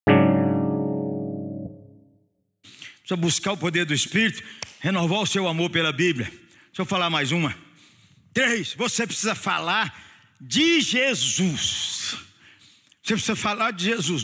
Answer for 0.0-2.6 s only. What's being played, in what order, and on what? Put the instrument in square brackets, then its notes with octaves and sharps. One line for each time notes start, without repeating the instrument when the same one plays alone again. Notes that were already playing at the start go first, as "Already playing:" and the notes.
[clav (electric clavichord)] G#2 C#3 F#3 D4